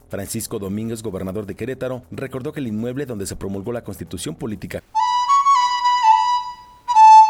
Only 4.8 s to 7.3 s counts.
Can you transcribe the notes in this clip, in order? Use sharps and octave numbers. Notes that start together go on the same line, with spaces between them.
A5
B5
C#6
C#6
B5
B5
A5
B5
B5
A5